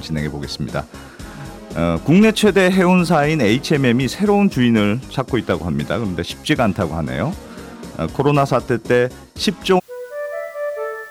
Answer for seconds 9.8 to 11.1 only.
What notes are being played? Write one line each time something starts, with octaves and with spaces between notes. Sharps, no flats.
B4
D5
E5
D5
A4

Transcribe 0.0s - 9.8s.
진행해 보겠습니다. 어, 국내 최대 해운사인 HMM이 새로운 주인을 찾고 있다고 합니다. 그런데 쉽지가 않다고 하네요. 어, 코로나 사태 때 10조